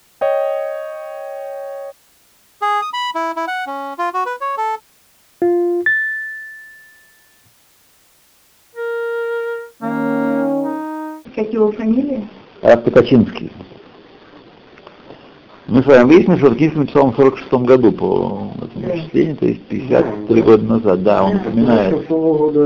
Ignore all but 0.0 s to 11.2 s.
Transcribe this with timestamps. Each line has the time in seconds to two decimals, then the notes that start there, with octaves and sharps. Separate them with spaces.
0.21 C#5 D#5 G5
2.62 G#4
2.82 D#6
2.93 B5
3.15 E4
3.36 E4
3.48 F#5
3.67 C#4
3.98 F4
4.14 F#4
4.26 B4
4.41 C#5
4.57 A4
5.42 F4
5.86 A6
8.75 A#4
9.82 D#3 A#3 C#4
10.63 D#4